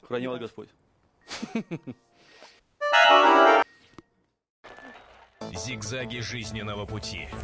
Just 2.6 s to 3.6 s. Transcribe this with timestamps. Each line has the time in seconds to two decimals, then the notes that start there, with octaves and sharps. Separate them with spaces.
2.81 D5
2.93 E5 F5 G#5 A#5 E6 F#6
3.10 D4 F#4 A#4
3.23 C#4 E4 G4 A#4
3.46 A4 A#4 F5 G5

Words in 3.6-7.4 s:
Зигзаги жизненного пути.